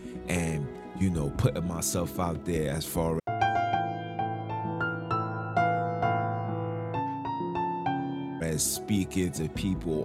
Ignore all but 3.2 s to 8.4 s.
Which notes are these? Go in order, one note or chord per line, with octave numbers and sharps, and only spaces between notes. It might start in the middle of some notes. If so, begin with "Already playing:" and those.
A2 F5
G5
F5
E3 G5
A2 G5
A5
E3
F6
A2 E6
E3 F5
A2 F5
E3
C#3 A5
A#5
F3
A5
C#3 G5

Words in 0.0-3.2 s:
and you know putting myself out there as far